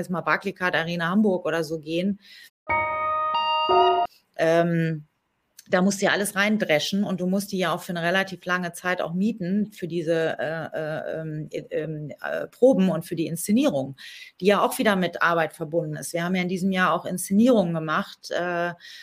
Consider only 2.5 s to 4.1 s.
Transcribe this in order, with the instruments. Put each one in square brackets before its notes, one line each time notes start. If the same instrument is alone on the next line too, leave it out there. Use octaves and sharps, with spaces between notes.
[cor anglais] D#5 [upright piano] A#5 C#7
[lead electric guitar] A#5
[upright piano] F#4 F5 [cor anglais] D#5